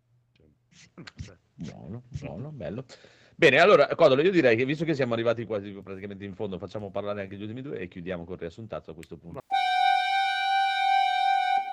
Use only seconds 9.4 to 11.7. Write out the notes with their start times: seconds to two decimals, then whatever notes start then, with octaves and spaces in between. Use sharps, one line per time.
9.53 F#5 G5